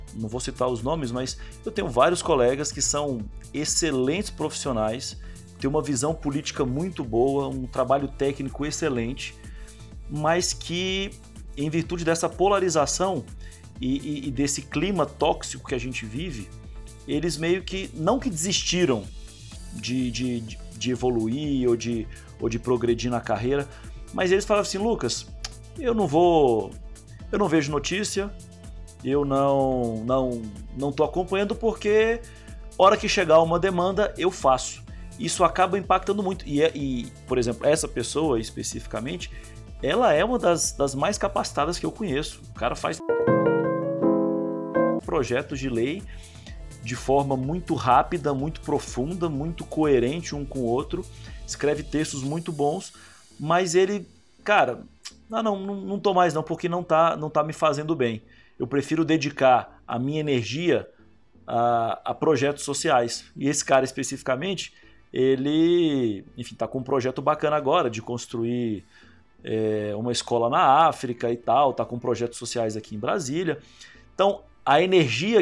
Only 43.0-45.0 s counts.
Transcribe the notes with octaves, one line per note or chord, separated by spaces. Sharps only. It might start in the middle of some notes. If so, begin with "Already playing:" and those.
Already playing: E4
A#4
A#4
C#3 E3 G#3 C5
A#4
C5
C#5
E3 G#3 C4 E4
E3 A#3 C#4 E4 C5